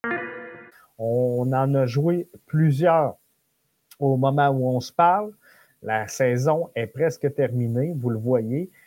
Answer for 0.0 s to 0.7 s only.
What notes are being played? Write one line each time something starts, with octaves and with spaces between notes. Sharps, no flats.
A#3
F4
B4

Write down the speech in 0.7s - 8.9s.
On en a joué plusieurs au moment où on se parle. La saison est presque terminée, vous le voyez